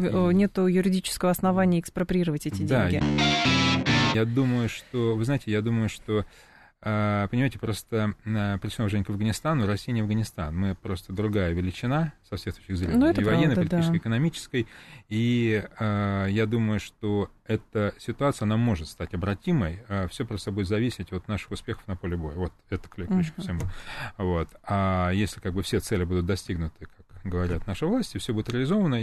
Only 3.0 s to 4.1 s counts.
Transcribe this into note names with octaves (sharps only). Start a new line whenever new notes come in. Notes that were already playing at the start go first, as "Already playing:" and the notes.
D2
D#4 F5
F#2 C3 E4 G#5
F#1 E2 A#2 D3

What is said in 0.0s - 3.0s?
И... нету юридического основания экспроприировать эти да, деньги.